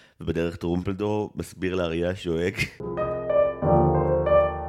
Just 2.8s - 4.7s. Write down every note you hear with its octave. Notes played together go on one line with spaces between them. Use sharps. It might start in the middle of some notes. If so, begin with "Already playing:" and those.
Already playing: C2 C3 F3 G#3 C4
D#5
D5
D#2 D3 F3 A#3 D5
C5
D5